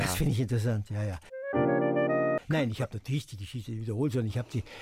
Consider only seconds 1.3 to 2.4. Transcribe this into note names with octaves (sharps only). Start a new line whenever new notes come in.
C5
C#5
C#3 F3 A#3 D4 G4 D5
C#5
D5
D5
D#5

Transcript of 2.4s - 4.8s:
Nein, ich habe natürlich die Geschichte wiederholt, sondern ich habe sie